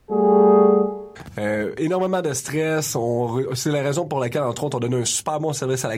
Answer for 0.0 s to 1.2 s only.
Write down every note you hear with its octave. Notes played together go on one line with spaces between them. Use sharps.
G3 A3 F#4 G#4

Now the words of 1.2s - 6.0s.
Euh, énormément de stress. C'est la raison pour laquelle, entre autres, on donnait un super bon service à la